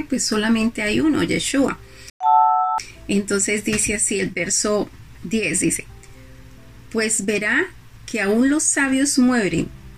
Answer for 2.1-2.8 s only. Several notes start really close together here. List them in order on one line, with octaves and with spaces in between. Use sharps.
F#5 A5 E6